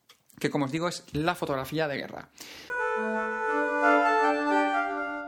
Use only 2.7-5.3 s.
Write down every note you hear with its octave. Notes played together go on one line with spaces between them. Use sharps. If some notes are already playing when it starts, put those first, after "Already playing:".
Already playing: B4
A4
A3
A4
A4
D4
D4
A4 F5
A4
A5
D4
G5
A5
D4
A5
G4 G5
G4
F5
D4
F5
D4